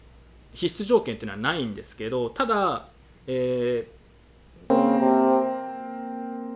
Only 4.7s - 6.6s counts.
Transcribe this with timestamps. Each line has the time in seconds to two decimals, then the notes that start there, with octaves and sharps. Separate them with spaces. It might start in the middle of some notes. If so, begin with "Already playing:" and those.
Already playing: C#3 A#3 C4
5.00 C3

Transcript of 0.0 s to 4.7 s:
必須条件っていうのはないんですけどただ、え